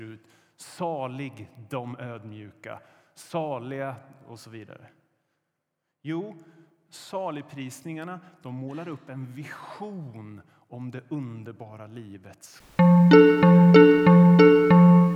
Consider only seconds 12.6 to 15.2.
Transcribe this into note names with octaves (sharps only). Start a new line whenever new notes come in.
F3
D4 A4
F3
D4 A4
F3
D4 A4
F3